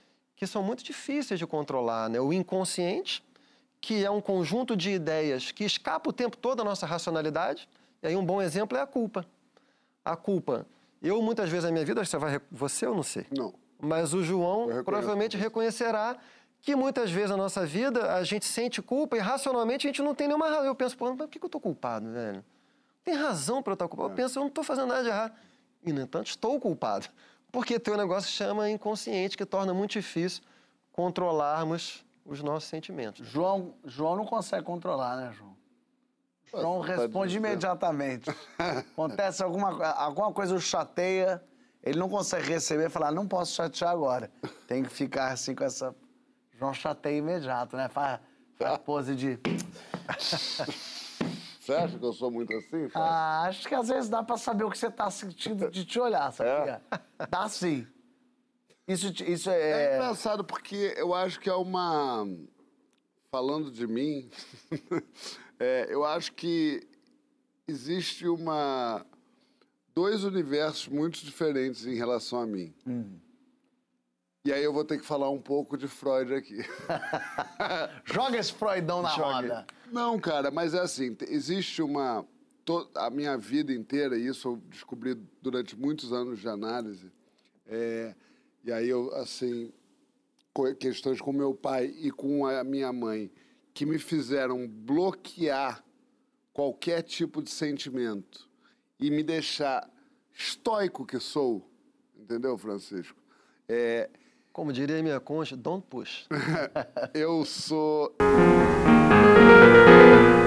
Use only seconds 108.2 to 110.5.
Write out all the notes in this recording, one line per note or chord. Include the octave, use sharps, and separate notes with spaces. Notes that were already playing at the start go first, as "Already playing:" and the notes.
Already playing: F#2 G#4
F3 B3
D#2
D#3 A#3
G#2 G#4
G#4
F#3 A#3 A#4
A#4
A#2 B4
A#4
F3 B3 G#4
B4
A#2 B4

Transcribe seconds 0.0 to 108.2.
que são muito difíceis de controlar. Né? O inconsciente, que é um conjunto de ideias que escapa o tempo todo da nossa racionalidade. E aí um bom exemplo é a culpa. A culpa. Eu, muitas vezes na minha vida, você vai... Você eu não sei. Não. Mas o João provavelmente reconhecerá que muitas vezes na nossa vida a gente sente culpa e racionalmente a gente não tem nenhuma razão. Eu penso, pô, mas por que eu estou culpado, velho? Tem razão para eu estar culpado. Eu penso, eu não estou fazendo nada de errado. E, no entanto, estou culpado. Porque tem um negócio que chama inconsciente, que torna muito difícil controlarmos os nossos sentimentos. João, João não consegue controlar, né, João? João tá responde imediatamente. Acontece alguma, alguma coisa o chateia, ele não consegue receber e falar, não posso chatear agora. Tem que ficar assim com essa. João chateia imediato, né? Faz, faz pose de. Você acha que eu sou muito assim? Fábio? Ah, acho que às vezes dá pra saber o que você tá sentindo de te olhar, sabe? É? Dá sim. Isso, isso É é. engraçado porque eu acho que é uma. Falando de mim, é, eu acho que existe uma. Dois universos muito diferentes em relação a mim. E aí eu vou ter que falar um pouco de Freud aqui. Joga esse Freudão na Joga. roda. Não, cara, mas é assim, te- existe uma. a minha vida inteira, e isso eu descobri durante muitos anos de análise, é, e aí eu, assim, questões com meu pai e com a minha mãe, que me fizeram bloquear qualquer tipo de sentimento e me deixar estoico que sou, entendeu, Francisco? É, Como diria minha concha, don't push. eu sou.